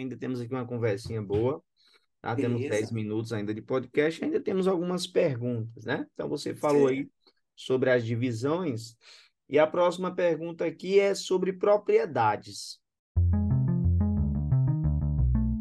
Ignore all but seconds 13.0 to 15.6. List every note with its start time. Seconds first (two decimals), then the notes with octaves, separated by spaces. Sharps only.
13.17 F2
13.33 G#3
13.50 C3
13.68 F3
13.84 F2
14.00 G#3
14.17 D2
14.35 D2
14.52 C3
14.67 D#3
14.84 D2
15.01 D2
15.18 B1
15.35 A3